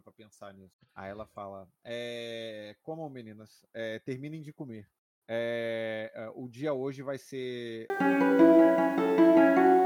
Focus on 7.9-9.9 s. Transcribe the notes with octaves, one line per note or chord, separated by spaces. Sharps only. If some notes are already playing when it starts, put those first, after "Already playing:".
Already playing: G4
C#4
B4
E4
C#4
C#4
A4
E4
C#4
F#4